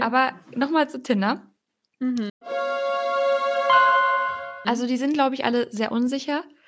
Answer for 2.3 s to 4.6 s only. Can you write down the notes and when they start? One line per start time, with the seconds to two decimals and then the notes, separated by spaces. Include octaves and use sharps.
2.47 C#5 F5
3.70 C6 F#6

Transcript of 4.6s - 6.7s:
Also die sind, glaube ich, alle sehr unsicher,